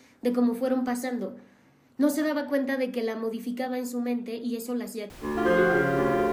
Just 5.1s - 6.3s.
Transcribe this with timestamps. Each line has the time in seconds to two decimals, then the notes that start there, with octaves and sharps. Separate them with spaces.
5.20 D2
5.37 F4 G4
5.46 F3
5.54 F#4 G#4
5.70 C#3 F4 G4
5.95 D2